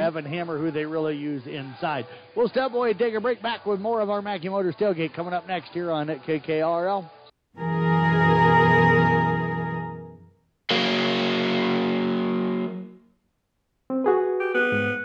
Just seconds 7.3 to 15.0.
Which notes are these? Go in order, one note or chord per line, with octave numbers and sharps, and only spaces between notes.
F#2 B2 E3 G#4 A#4
F#3 A#3
C4
F#4 G#4 B4
G4
B3
G#2